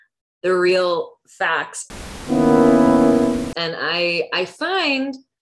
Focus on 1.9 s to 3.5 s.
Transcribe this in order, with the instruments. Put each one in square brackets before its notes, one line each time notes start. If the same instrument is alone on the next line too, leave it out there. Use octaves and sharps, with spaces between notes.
[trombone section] D#3 A#3 B3 C#4 E4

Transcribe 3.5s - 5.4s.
And I I find